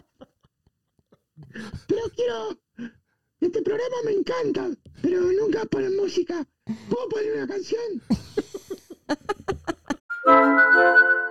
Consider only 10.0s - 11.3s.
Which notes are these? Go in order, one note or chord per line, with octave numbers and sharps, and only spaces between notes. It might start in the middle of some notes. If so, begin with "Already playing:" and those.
F6
C#4 E4 A4 C5 E6
F6
F#6
F4 A4 C5 F#6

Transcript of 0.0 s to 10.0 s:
pero quiero. Este programa me encanta, pero nunca ponen música. ¿Puedo poner una canción?